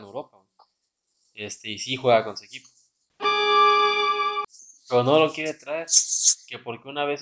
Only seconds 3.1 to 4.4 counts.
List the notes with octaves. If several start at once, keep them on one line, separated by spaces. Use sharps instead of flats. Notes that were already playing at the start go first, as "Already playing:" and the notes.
G#4 D6